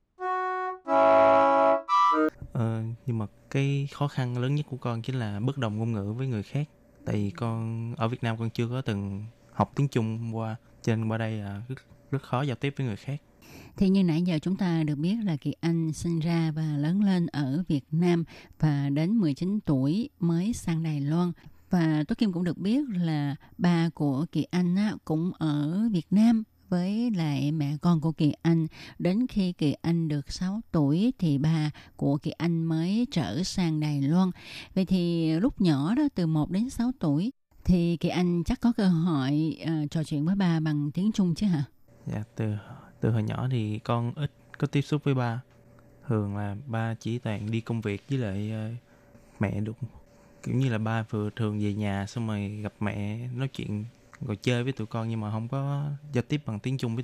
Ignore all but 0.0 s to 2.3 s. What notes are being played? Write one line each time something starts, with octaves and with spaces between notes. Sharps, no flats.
F#4
C#4 E4 E5
B5 D6 E6
D#4 A#4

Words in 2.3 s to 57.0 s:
Ờ, nhưng mà cái khó khăn lớn nhất của con chính là bất đồng ngôn ngữ với người khác. Tại vì con ở Việt Nam con chưa có từng học tiếng Trung qua, cho nên qua đây là rất, rất khó giao tiếp với người khác. Thì như nãy giờ chúng ta được biết là Kỳ Anh sinh ra và lớn lên ở Việt Nam và đến 19 tuổi mới sang Đài Loan. Và Tố Kim cũng được biết là ba của Kỳ Anh á, cũng ở Việt Nam với lại mẹ con của Kỳ Anh. Đến khi Kỳ Anh được 6 tuổi thì ba của Kỳ Anh mới trở sang Đài Loan. Vậy thì lúc nhỏ đó từ 1 đến 6 tuổi thì Kỳ Anh chắc có cơ hội uh, trò chuyện với ba bằng tiếng Trung chứ hả? Dạ, từ từ hồi nhỏ thì con ít có tiếp xúc với ba. Thường là ba chỉ toàn đi công việc với lại uh, mẹ được kiểu như là ba vừa thường về nhà xong rồi gặp mẹ nói chuyện rồi chơi với tụi con nhưng mà không có giao tiếp bằng tiếng Trung với